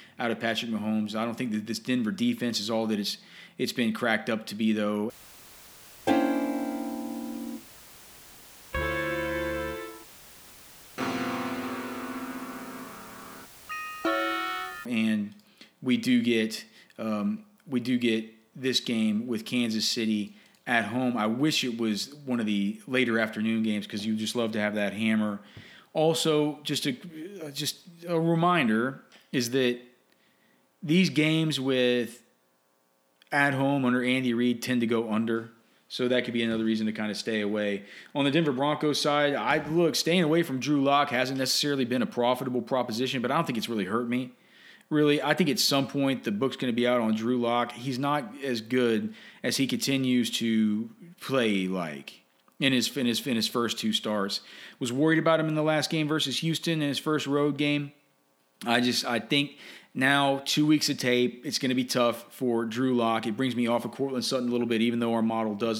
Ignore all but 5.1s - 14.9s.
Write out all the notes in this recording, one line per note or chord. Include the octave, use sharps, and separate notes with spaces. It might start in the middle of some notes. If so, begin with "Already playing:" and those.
A#3 C#4 D4 E4 C5 G5
D2 E4 F4 A4 C5 C#5
F#2 A2 C3 B3 C4 F4
D#6 A#6 D#7
E4 F#4 C#5 E6 F6 A6